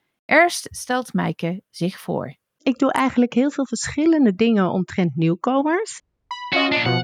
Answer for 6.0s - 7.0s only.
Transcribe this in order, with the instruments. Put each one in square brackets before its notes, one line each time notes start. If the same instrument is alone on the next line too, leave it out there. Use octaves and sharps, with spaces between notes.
[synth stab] B5
[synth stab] C#4 F4 D#5 [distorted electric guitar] F#4
[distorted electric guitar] A#2 D4
[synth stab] B2 F3 [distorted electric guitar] F#5